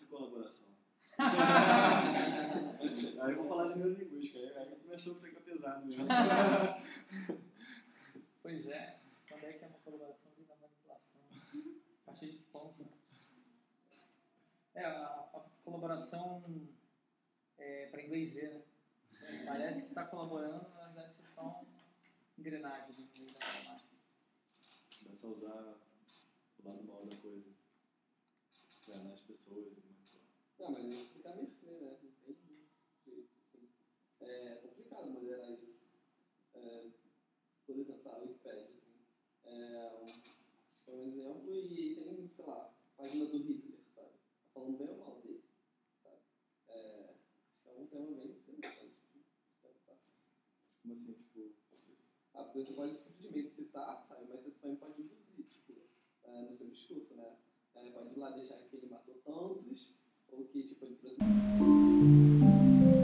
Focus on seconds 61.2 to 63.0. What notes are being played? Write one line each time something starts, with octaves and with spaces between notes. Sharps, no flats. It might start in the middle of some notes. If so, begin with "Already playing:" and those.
G#3
D4 F4
D3
G3 C4
F3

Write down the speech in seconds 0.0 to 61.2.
de colaboração. aí eu vou falar de neurolinguística, aí, aí começou a ficar pesado mesmo. Pois é, quando ideia que é uma colaboração da manipulação. Caixa de pão. É, a, a colaboração é, para inglês ver, né? Parece que está colaborando, na verdade você é só um engrenagem no meio da máquina. Começa a usar o lado mal da coisa. Enganar as pessoas e manipular. Não, mas isso fica a mercê, né? Não tem jeito, assim. É complicado moderar isso. É, por exemplo, a Wikipedia, assim. É um, é um exemplo e tem, sei lá, página do Hitler, falando bem ou mal dele, sabe? É, acho que é um tema bem interessante, assim, se pensar. Como assim, tipo. Ah, porque você pode simplesmente citar, sabe? Mas você também pode induzir, tipo, é, no seu discurso, né? É, pode ir lá deixar que ele matou tantos, ou que, tipo, ele trouxe